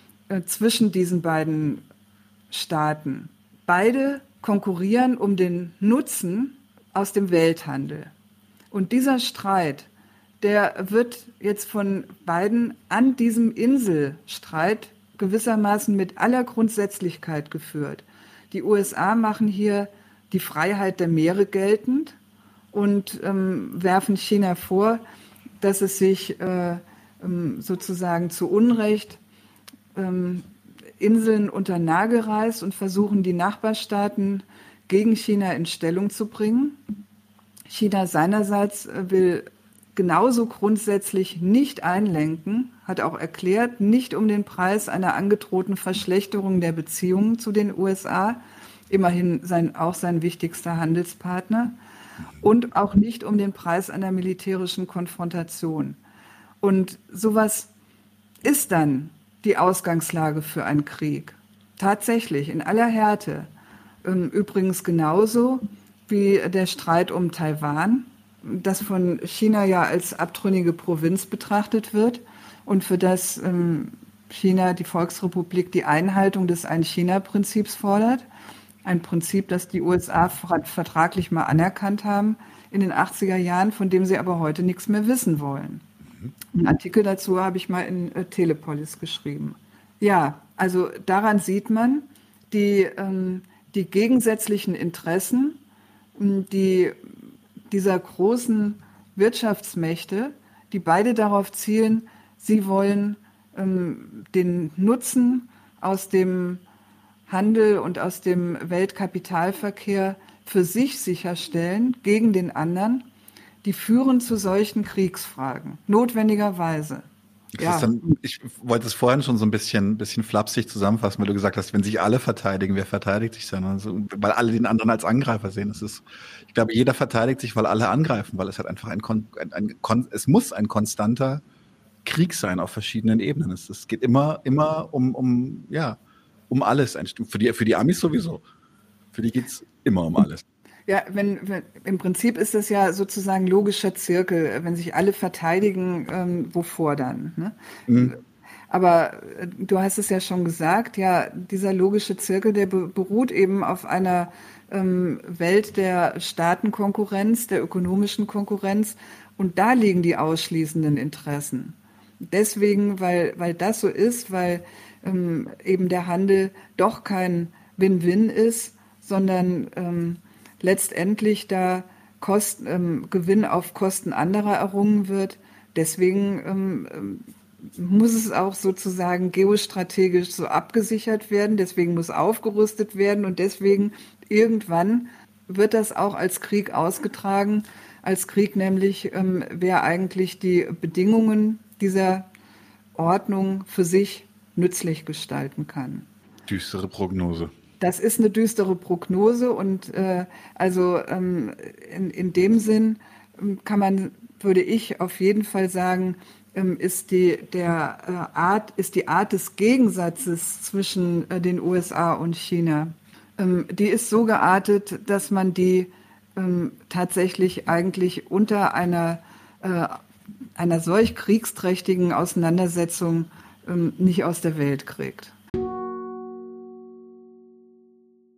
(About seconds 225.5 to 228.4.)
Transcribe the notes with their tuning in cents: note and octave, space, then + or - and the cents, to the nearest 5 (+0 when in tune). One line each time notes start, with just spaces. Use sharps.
A#3 +0 F#4 +0